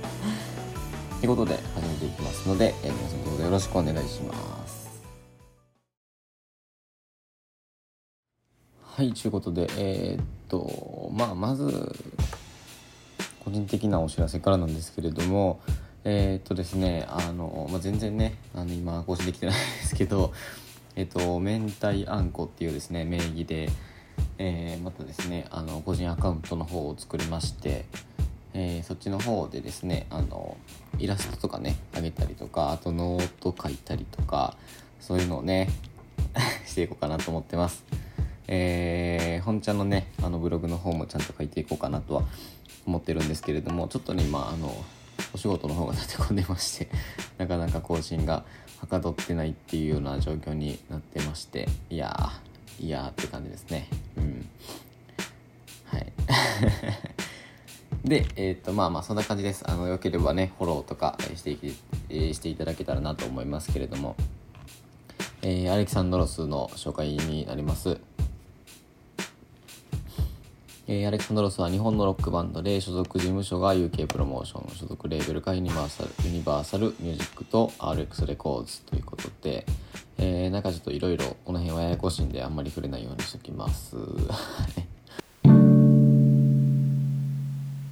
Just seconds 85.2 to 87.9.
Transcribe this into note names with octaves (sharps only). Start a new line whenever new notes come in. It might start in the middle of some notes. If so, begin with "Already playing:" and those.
C#3 F#3 A3 D4